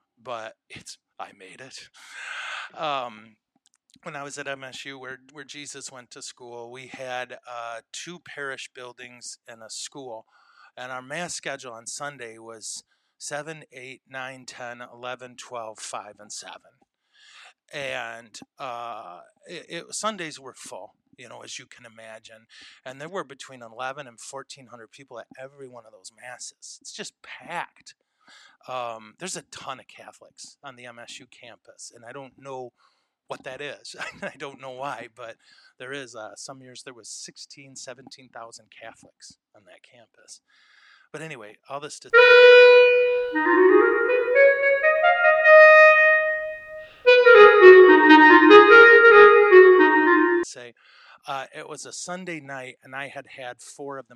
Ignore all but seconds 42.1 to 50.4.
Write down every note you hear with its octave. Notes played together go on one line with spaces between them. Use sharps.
A#4
B4
D#4
F4
F#4
G#4
A#4
B4
C#5
C#5
D#5
F5
D#5
D#5
B4
A#4
G#4
F#4
D#4
D#4
F4
G#4
A#4
A#4
G#4
F#4
D#4
F4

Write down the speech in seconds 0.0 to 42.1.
but it's I made it. Um, when I was at MSU, where where Jesus went to school, we had uh, two parish buildings and a school, and our mass schedule on Sunday was 7, 8, 9, 10, 11, 12, 5, and 7. And uh, it, it, Sundays were full you know, as you can imagine. And there were between 11 and 1,400 people at every one of those masses. It's just packed. Um, there's a ton of Catholics on the MSU campus, and I don't know what that is. I don't know why, but there is. Uh, some years there was 16, 17,000 Catholics on that campus. But anyway, all this to